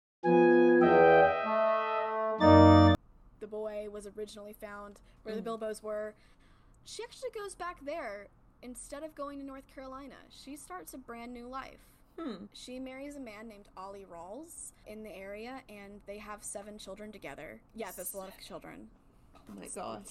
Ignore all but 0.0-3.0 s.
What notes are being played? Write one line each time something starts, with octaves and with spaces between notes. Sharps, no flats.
F3 B3 G#5
E2 D#5 E5 G5
A3
F#2 A#3 D#4 D5 A6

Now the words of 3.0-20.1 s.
the boy, was originally found, where Mm. the Bilbos were. She actually goes back there instead of going to North Carolina. She starts a brand new life. Hmm. She marries a man named Ollie Rawls in the area, and they have seven children together. Yeah, that's a lot of children. Oh my That's gosh.